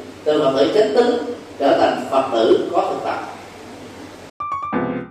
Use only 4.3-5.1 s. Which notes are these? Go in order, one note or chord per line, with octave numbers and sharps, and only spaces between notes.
D6
C#6
D6
C#2 C3 F3 G#3 B3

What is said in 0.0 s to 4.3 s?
Từ Phật tử chánh tín trở thành Phật tử có thực tập.